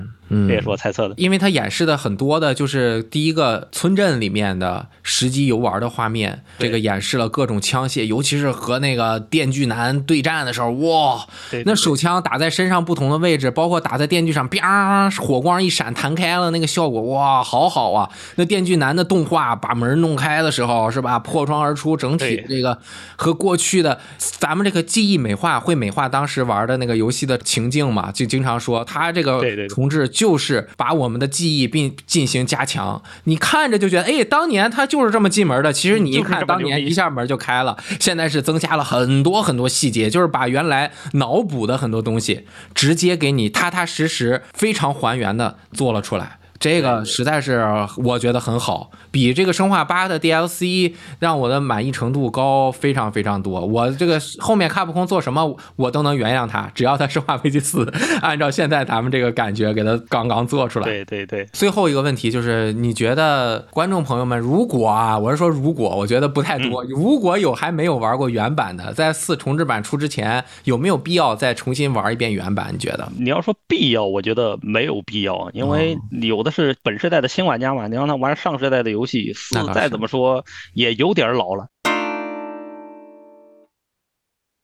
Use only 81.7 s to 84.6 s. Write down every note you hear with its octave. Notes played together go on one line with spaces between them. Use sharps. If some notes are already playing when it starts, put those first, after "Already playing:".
A3 D4 D#4 F4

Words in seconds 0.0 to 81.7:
嗯，这也是我猜测的。因为它演示的很多的，就是第一个村镇里面的实际游玩的画面，这个演示了各种枪械，尤其是和那个电锯男对战的时候，哇，对，对那手枪打在身上不同的位置，包括打在电锯上，啪，火光一闪弹开了，那个效果哇，好好啊！那电锯男的动画把门弄开的时候，是吧？破窗而出，整体这个和过去的咱们这个记忆美化会美化当时玩的那个游戏的情境嘛，就经常说他这个重置就是把我们的记忆并进行加强。你看着就觉得，哎，当年他就是这么进门的，其实你一看当年一下门就开了，现在是增加了很多很多细节，就是把原来脑补的很多东西直接给你踏踏实实、非常还原的做了出来。这个实在是我觉得很好，比这个生化八的 DLC 让我的满意程度高非常非常多。我这个后面卡普空做什么我都能原谅他，只要他生化危机四按照现在咱们这个感觉给他刚刚做出来。对对对，最后一个问题就是，你觉得观众朋友们，如果啊，我是说如果，我觉得不太多。如果有还没有玩过原版的，在四重置版出之前，有没有必要再重新玩一遍原版？你觉得？你要说必要，我觉得没有必要，因为有的是本世代的新玩家嘛，你让他玩上世代的游戏，再怎么说也有点老了。